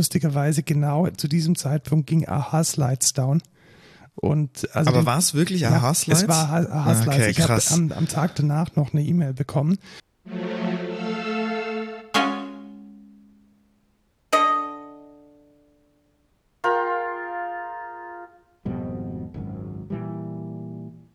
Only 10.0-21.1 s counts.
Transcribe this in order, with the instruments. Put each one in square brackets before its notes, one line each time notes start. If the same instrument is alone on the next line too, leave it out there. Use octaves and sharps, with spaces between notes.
[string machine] F3 F#3 A3
A3 A4 F5 E6
[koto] G#3 C#4 F4 F#4 C#5 G#5
[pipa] D3 D#5
[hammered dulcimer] F4 G#4 A#4 G5
[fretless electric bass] G#1 F2 B2 G3
G#1 C#2 F#2
A#2 E3 G3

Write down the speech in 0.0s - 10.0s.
Lustigerweise genau zu diesem Zeitpunkt ging Aha-Slides down. Und also Aber war es wirklich Aha-Slides? Es war Aha-Slides. Okay, ich habe am, am Tag danach noch eine E-Mail bekommen,